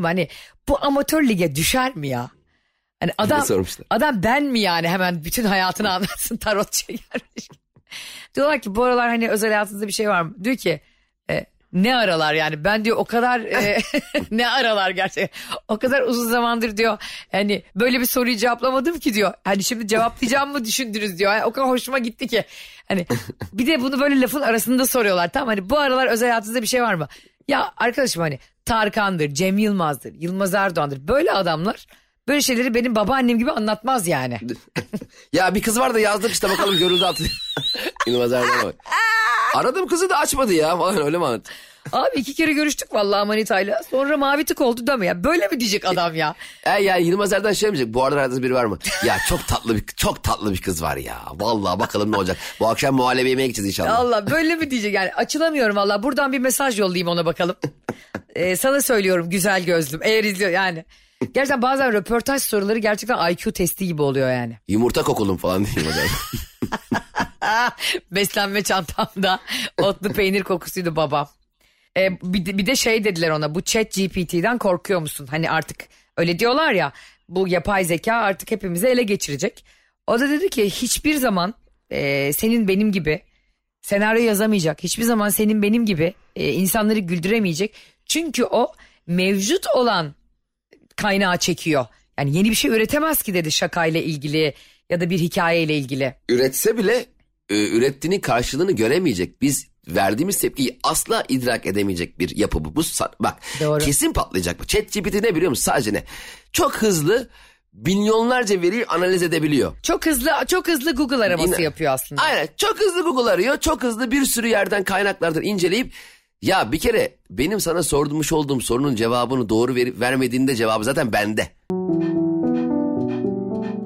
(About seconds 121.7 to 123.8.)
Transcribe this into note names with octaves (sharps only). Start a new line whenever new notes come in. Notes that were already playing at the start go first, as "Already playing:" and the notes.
Already playing: F#3
E3
E3
B3
D4
B2
G3
A3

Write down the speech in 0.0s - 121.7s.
mı hani bu amatör lige düşer mi ya? Hani adam, adam ben mi yani hemen bütün hayatını anlatsın tarotçuya gelmiş. Diyorlar ki bu aralar hani özel hayatınızda bir şey var mı? Diyor ki e, ne aralar yani? Ben diyor o kadar e, ne aralar gerçekten o kadar uzun zamandır diyor hani böyle bir soruyu cevaplamadım ki diyor. Hani şimdi cevaplayacağım mı düşündünüz diyor. Yani o kadar hoşuma gitti ki. Hani bir de bunu böyle lafın arasında soruyorlar. Tamam hani bu aralar özel hayatınızda bir şey var mı? Ya arkadaşım hani Tarkan'dır Cem Yılmaz'dır Yılmaz Erdoğan'dır. Böyle adamlar böyle şeyleri benim babaannem gibi anlatmaz yani. ya bir kız var da yazdık işte bakalım görüldü altı. İnanılmaz Erdoğan'a bak. Aradım kızı da açmadı ya falan öyle mi anlat? Abi iki kere görüştük vallahi manitayla. Sonra mavi tık oldu da mı ya? Böyle mi diyecek adam ya? E ya Yılmaz Erdoğan şey demeyecek. Bu arada aranızda biri var mı? Ya çok tatlı bir çok tatlı bir kız var ya. Vallahi bakalım ne olacak. Bu akşam muhallebi yemeğe gideceğiz inşallah. Allah böyle mi diyecek yani? Açılamıyorum valla. Buradan bir mesaj yollayayım ona bakalım. Ee, sana söylüyorum güzel gözlüm. Eğer izliyor yani. Gerçekten bazen röportaj soruları gerçekten IQ testi gibi oluyor yani. Yumurta kokulum falan diye Yılmaz Erdoğan. Beslenme çantamda otlu peynir kokusuydu babam. Ee, bir, de, bir de şey dediler ona bu chat GPT'den korkuyor musun? Hani artık öyle diyorlar ya bu yapay zeka artık hepimizi ele geçirecek. O da dedi ki hiçbir zaman e, senin benim gibi senaryo yazamayacak. Hiçbir zaman senin benim gibi e, insanları güldüremeyecek. Çünkü o mevcut olan kaynağı çekiyor. Yani yeni bir şey üretemez ki dedi şakayla ilgili ya da bir hikayeyle ilgili. Üretse bile e, ürettiğinin karşılığını göremeyecek. Biz verdiğimiz tepkiyi asla idrak edemeyecek bir yapı bu. bu bak Doğru. kesin patlayacak. bu. ChatGPT ne biliyor musun? Sadece ne? Çok hızlı milyonlarca veriyi analiz edebiliyor. Çok hızlı çok hızlı Google araması Yine- yapıyor aslında. Aynen çok hızlı Google arıyor. Çok hızlı bir sürü yerden kaynaklardan inceleyip ya bir kere benim sana sormuş olduğum sorunun cevabını doğru verip vermediğinde cevabı zaten bende.